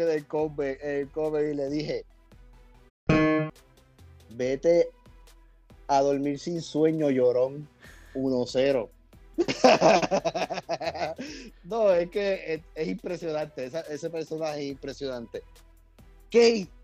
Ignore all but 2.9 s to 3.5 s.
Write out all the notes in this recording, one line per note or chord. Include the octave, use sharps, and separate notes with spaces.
D#3